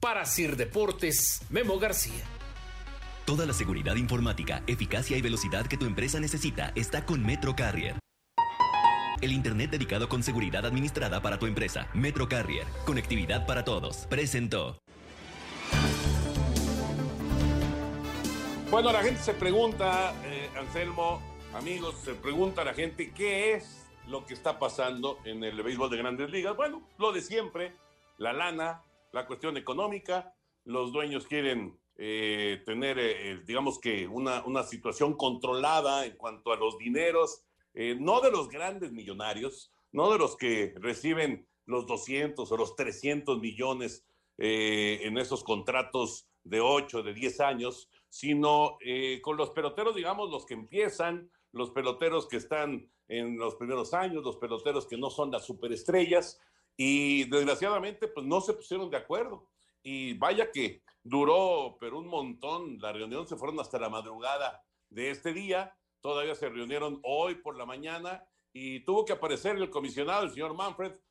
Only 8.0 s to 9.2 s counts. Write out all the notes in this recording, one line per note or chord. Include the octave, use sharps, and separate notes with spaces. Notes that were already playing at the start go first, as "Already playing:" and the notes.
A#5
B5
G#5
A#5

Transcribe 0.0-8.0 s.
Para Sir Deportes, Memo García. Toda la seguridad informática, eficacia y velocidad que tu empresa necesita está con Metro Carrier,